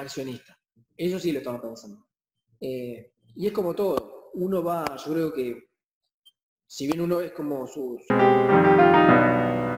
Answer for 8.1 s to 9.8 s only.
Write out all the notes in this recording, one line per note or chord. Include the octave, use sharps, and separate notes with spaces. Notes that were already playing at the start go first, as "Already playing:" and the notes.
Already playing: B2 G#3 C4
G4
F2 D#3 G3 G4
G4
F4
D#4
B1 B2 B3 D4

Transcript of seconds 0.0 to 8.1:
accionista. Eso sí lo estamos pensando. Eh, y es como todo, uno va, yo creo que, si bien uno es como su,